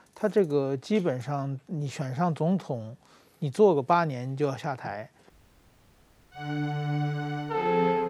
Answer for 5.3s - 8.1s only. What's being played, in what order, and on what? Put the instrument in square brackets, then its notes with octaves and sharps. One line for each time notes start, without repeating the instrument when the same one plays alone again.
[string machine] D3 F#5
[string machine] F3 C4 G#4 [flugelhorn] A4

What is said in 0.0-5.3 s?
它这个基本上你选上总统，你做个八年就要下台。